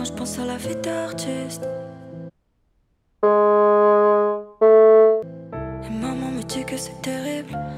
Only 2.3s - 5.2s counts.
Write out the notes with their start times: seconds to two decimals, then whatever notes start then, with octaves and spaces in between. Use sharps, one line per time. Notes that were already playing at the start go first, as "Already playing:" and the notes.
3.23 G#3
4.61 A3